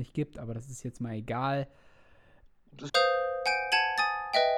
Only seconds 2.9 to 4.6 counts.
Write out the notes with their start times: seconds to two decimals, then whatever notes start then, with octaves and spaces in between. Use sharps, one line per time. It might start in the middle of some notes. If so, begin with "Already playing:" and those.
2.94 B4 C5 F5 D#6 G6 F7
3.46 F#5 G#5 G6 D7
3.72 F#5 A5 G#6 D#7 F#7
3.98 G#5 D#6 A6
4.34 B4 D#5 E5 G5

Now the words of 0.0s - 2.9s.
nicht gibt, aber das ist jetzt mal egal. Das